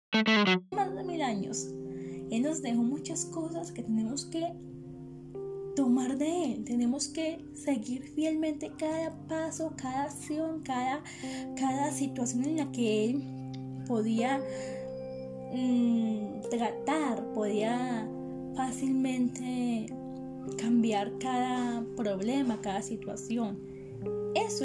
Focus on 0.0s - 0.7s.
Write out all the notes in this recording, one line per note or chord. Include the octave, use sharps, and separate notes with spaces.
A3
A3
G#3
F#3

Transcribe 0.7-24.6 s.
más de mil años. Él nos dejó muchas cosas que tenemos que tomar de Él, tenemos que seguir fielmente cada paso, cada acción, cada, cada situación en la que Él podía mm, tratar, podía fácilmente cambiar cada problema, cada situación. Eso